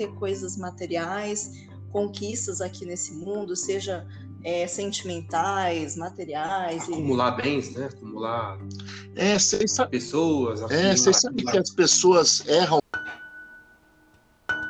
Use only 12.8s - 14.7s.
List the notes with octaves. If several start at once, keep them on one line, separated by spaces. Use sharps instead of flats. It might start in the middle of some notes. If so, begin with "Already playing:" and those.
F#6
F#6